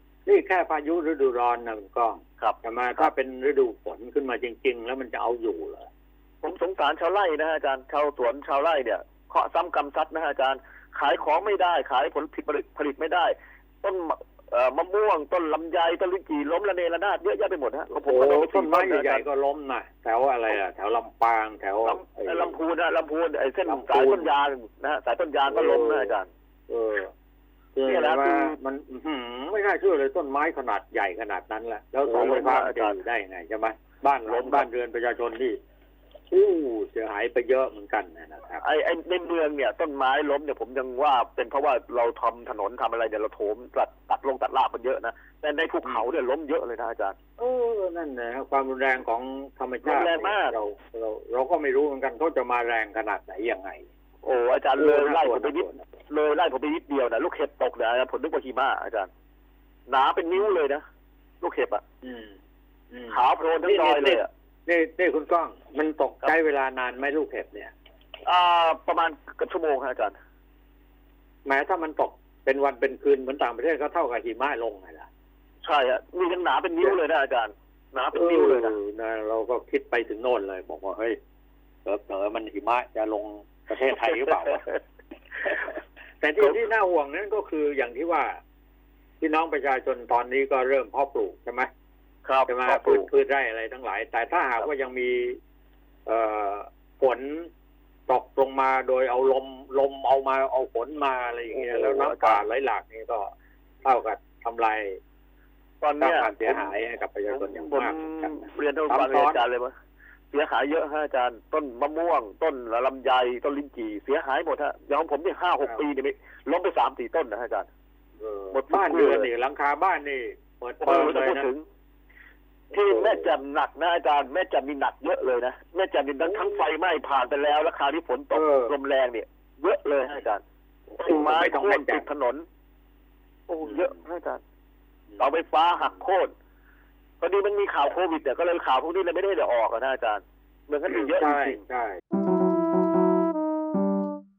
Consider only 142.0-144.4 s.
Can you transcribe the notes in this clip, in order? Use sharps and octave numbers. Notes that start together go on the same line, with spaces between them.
G3 E4
F#3
F#3
F3
F#3
F#3
D#4
G3 D4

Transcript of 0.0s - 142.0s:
นี่แค่พายุฤดูร้อนนะคุณก้องครับแต่มาถ้าเป็นฤดูฝนขึ้นมาจริง ๆ แล้วมันจะเอาอยู่เหรอผมสงสารชาวไร่นะฮะอาจารย์ชาวสวนชาวไร่เนี่ยเคาะซ้ำกำซัดนะฮะอาจารย์ขายของไม่ได้ ขายผลผลิตผลิตผลิตไม่ได้ต้นมะเอ่อมะม่วงต้นลำไยต้นลิ้นจี่ล้มระเนระนาดเยอะแยะไปหมดฮะโอ้ผมโหก็ต้องไปต้นไม้ซื้อใหญ่นะๆก็ล้มนะแถวอะไรอะแถวลำปางแถวลำลำพูนนะลำพูนไอ้เส้นลำพูนสายต้นยางนะฮะสายต้นยางก็ล้มนะอาจารย์เออคือเนี่ยแหละว่าคือมันอื้อหือไม่น่าเชื่อเลยต้นไม้ขนาดใหญ่ขนาดนั้นแหละแล้วเสาไฟฟ้ามันจะอยู่ได้ไงใช่ไหมบ้านล้มบ้านเรือนประชาชนที่อู้เสียหายไปเยอะเหมือนกันนะครับไอ้ไอ้ในเมืองเนี่ยต้นไม้ล้มเนี่ยผมยังว่าเป็นเพราะว่าเราทำถนนทำอะไรเนี่ยเราโถมตัดตัดลงตัดรากมันเยอะนะแต่ในภูเขาเนี่ยล้มเยอะเลยนะอาจารย์เออนั่นนะความรุนแรงของธรรมชาติรุนแรงมากเราเราเราก็ไม่รู้เหมือนกันเขาจะมาแรงขนาดไหนยังไงโอ้อาจารย์เลยไล่ผมไปนิดน่ากลัวเลยไล่ผมไปนิดเดียวนะลูกเห็บตกเนี่ยผมนึกว่าหิมะอาจารย์หนาเป็นนิ้วเลยนะลูกเห็บอะอืมอืมขาวโพลนทั้งดอยเลยอะนี่นี่คุณก้องมันตกใช้เวลานานไหมลูกเห็บเนี่ยอ่า ประมาณเกับชั่วโมงครับอาจารย์แม้ถ้ามันตกเป็นวันเป็นคืนเหมือนต่างประเทศก็เท่ากับหิมะลงไงล่ะใช่ฮะมียังหนาเป็นนิ้วเลยนะอาจารย์หนาเป็นนิ้วเลยนะออนะเราก็คิดไปถึงโน่นเลย บอกว่าเฮ้ยเผลอๆมันหิมะจะลงประเทศไทยหรือเปล่าวะแต่ที่ที่น่าห่วงนั้นก็คืออย่างที่ว่าพี่น้องประชาชนตอนนี้ก็เริ่มเพาะปลูกใช่ไหมครับใช่ไหมขอบพืคุชณพืชไร่อะไรทั้งหลาย แต่ถ้าหากว่ายังมีเอ่อฝนตกลงมาโดยเอาลมลมเอามาเอาฝนมาอะไรอย่างเงี้ยแล้วน้ำป่าไหลหลากนี่ก็เท่ากับทำลายตอนสร้างเนี้ยความเสียหายให้กับประชาชนอย่างผมมากเหมือนกันนะเรียนท่านผู้ฟังซ้ำซ้เรียอนนอาจารย์เลยว่าเสียหายเยอะฮะอาจารย์ต้นมะม่วง ต้นลำไยต้นลิ้นจี่เสียหายหมดฮะอย่างของผมเนี่ยห้าหกปีเนี่ยไม่ล้มไปสามสี่ต้นนะฮะอาจารย์เออหมดบ้านทุกเรื่เรืองอนนี่หลังคาบ้านนี่เปิดโอ้เปิโหดจะเลยพูดนะถึงที่แม่แจ่มหนักนะอาจารย์แม่แจ่มมีหนักเยอะเลยนะแม่แจ่มมีทั้งทั้งไฟไหม้ผ่านไปแล้วแล้วคราวที่ฝนตกลมแรงเนี่ยเยอะเลยฮะอาจารย์ต้นไม้ไม่ต้องโค่แม่นแจ่ติมดถนนโอ้เยอะนะอาจารย์เสาไฟฟ้าหักโค่นพอดีมันมีข่าวโควิดเนี่ยก็เลยข่าวพวกนี้เลยไม่ได้เดี๋ยวออกอะนะอาจารย์เมืองกันมีเยอะจใช่ริงใช่